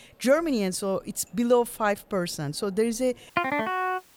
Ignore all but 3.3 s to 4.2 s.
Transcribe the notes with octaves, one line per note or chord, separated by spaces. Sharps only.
F4
C4
D4
A3
F#4